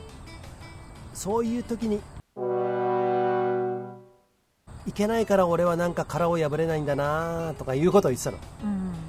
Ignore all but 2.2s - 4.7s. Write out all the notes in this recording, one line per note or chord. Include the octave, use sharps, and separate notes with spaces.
B2 G3 F#4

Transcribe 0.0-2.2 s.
そういう時に